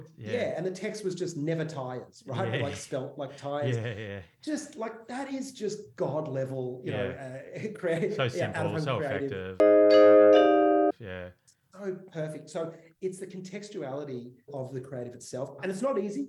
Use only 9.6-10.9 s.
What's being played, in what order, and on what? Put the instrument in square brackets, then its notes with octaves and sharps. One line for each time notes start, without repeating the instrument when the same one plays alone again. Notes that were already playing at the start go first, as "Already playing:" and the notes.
Already playing: [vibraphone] D#4 G#4 C5 D#5
D#4 G#4 C5 D#5
D#4 G4 D5 F5